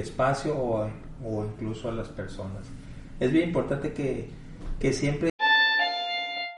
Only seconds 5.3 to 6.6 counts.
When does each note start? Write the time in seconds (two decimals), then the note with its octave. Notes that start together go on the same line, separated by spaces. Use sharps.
5.40 A5
5.81 F5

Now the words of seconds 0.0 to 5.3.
espacio o, o, incluso a las personas. Es bien importante que, que siempre